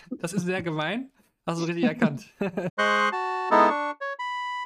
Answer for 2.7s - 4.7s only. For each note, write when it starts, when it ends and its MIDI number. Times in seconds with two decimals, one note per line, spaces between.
2.78 3.09 56
2.78 3.09 72
2.78 3.09 75
2.78 3.09 84
2.78 3.09 85
2.78 3.09 90
3.12 3.49 66
3.12 3.49 81
3.51 3.69 56
3.51 3.69 59
3.51 3.69 63
3.51 3.69 64
3.51 3.69 69
3.70 3.91 62
3.70 3.91 85
4.01 4.13 73
4.19 4.63 83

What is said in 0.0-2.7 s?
das ist sehr gemein. Hast du richtig erkannt.